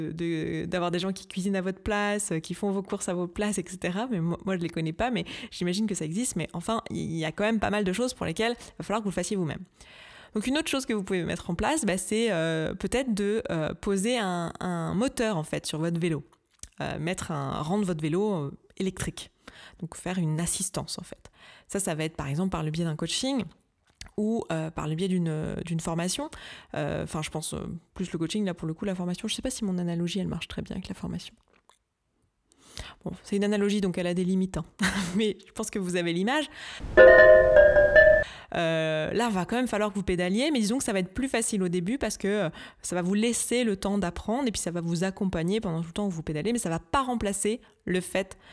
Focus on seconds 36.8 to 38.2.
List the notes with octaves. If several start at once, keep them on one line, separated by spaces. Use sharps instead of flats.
F#4 A4 C5 D#5
E5
D#5
D5
D5
D#5